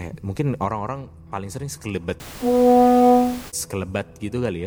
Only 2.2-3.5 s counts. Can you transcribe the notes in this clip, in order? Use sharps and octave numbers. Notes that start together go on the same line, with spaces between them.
B3